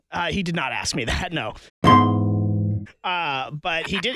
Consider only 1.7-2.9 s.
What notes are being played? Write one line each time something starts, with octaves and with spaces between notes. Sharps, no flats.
E2 G#2 C6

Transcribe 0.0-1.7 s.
Uh, he did not ask me that, no.